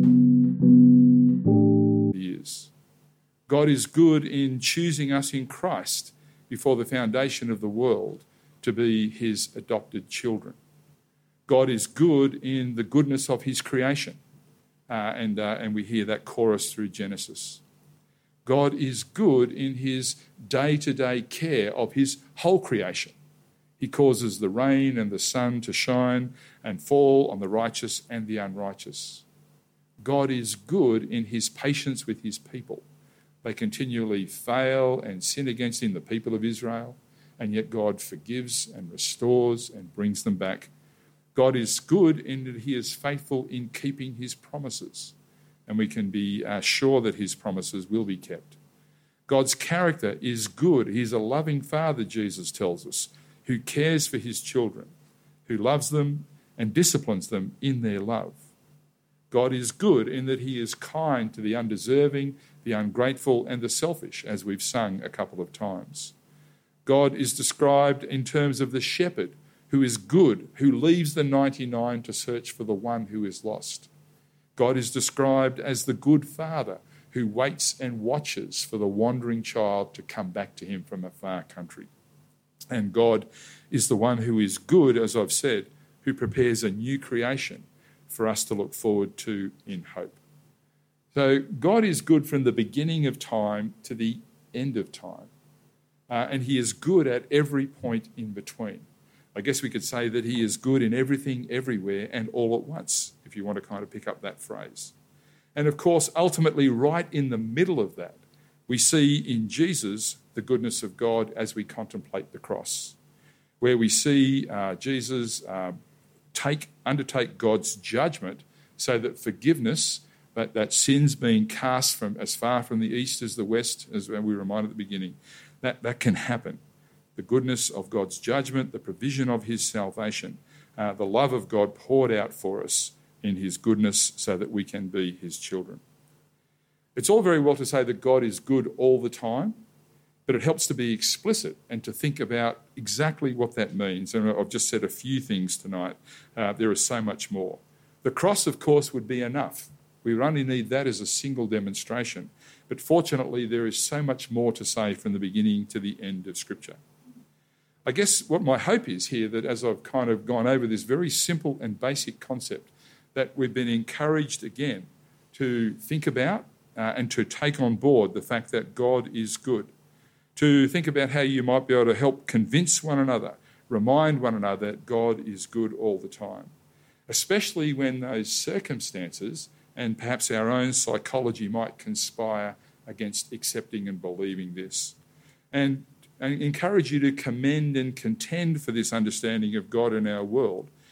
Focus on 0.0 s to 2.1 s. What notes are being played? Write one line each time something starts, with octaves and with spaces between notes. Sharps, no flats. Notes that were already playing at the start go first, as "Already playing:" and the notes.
Already playing: C#3 F#3 B3
C#3 F#3 B3
A2 E3 A3 D4 G4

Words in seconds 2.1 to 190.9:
He is. God is good in choosing us in Christ before the foundation of the world to be His adopted children. God is good in the goodness of his creation. Uh, and, uh, and we hear that chorus through Genesis. God is good in his day to day care of his whole creation. He causes the rain and the sun to shine and fall on the righteous and the unrighteous. God is good in his patience with his people. They continually fail and sin against him, the people of Israel, and yet God forgives and restores and brings them back God is good in that He is faithful in keeping His promises, and we can be uh, sure that His promises will be kept. God's character is good. He's a loving Father, Jesus tells us, who cares for His children, who loves them and disciplines them in their love. God is good in that He is kind to the undeserving, the ungrateful, and the selfish, as we've sung a couple of times. God is described in terms of the shepherd who is good, who leaves the 99 to search for the one who is lost. God is described as the good father who waits and watches for the wandering child to come back to him from a far country. And God is the one who is good, as I've said, who prepares a new creation for us to look forward to in hope. So, God is good from the beginning of time to the end of time. Uh, and He is good at every point in between. I guess we could say that he is good in everything, everywhere, and all at once, if you want to kind of pick up that phrase. And of course, ultimately, right in the middle of that, we see in Jesus the goodness of God as we contemplate the cross. where we see uh, Jesus uh, take, undertake God's judgment so that forgiveness, that, that sin's being cast from as far from the east as the west, as we reminded at the beginning, that, that can happen. The goodness of God's judgment, the provision of his salvation, uh, the love of God poured out for us in his goodness so that we can be his children. It's all very well to say that God is good all the time, but it helps to be explicit and to think about exactly what that means. And I've just said a few things tonight. Uh, there is so much more. The cross, of course, would be enough. We would only need that as a single demonstration. But fortunately, there is so much more to say from the beginning to the end of Scripture. I guess what my hope is here that as I've kind of gone over this very simple and basic concept, that we've been encouraged again to think about uh, and to take on board the fact that God is good to think about how you might be able to help convince one another, remind one another that God is good all the time, especially when those circumstances and perhaps our own psychology might conspire against accepting and believing this. And, and encourage you to commend and contend for this understanding of God in our world